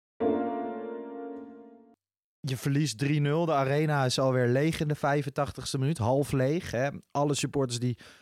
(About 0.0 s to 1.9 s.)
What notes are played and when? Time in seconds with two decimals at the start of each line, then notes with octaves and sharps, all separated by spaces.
0.20 A3 A#3 C#4 D4 F4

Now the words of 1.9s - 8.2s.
je verliest 3-0. De arena is alweer leeg in de 85ste minuut. Half leeg. Hè? Alle supporters die